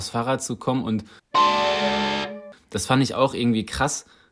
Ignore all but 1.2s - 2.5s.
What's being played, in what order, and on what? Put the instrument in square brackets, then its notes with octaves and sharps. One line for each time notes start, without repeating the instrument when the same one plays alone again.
[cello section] G#3 D5 [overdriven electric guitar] F#4 A4 [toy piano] C6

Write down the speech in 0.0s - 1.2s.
aufs Fahrrad zu kommen. Und